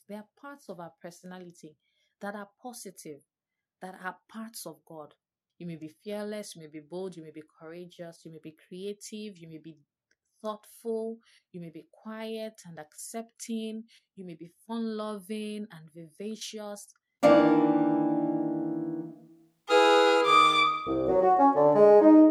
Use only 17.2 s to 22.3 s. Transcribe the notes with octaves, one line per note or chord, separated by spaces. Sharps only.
D#3 E3 A#3 D4 D5 F5
E4 G#4 B4 D#6 F6
D#3 D6 D#6
C2
F#3
F#4
C#4
D3
G#3
D#4